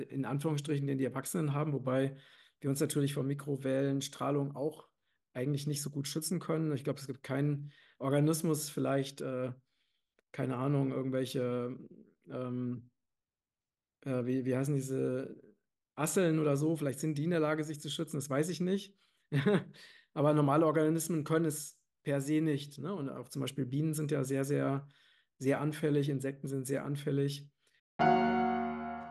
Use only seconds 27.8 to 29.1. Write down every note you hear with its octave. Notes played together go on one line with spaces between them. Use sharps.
D#2 F#3 F5 F#5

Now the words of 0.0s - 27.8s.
in Anführungsstrichen, den die Erwachsenen haben, wobei wir uns natürlich vor Mikrowellenstrahlung auch eigentlich nicht so gut schützen können. Ich glaube, es gibt keinen Organismus, vielleicht, äh, keine Ahnung, irgendwelche, ähm, äh, wie, wie heißen diese Asseln oder so, vielleicht sind die in der Lage, sich zu schützen, das weiß ich nicht. Aber normale Organismen können es per se nicht. Ne? Und auch zum Beispiel Bienen sind ja sehr, sehr, sehr anfällig, Insekten sind sehr anfällig.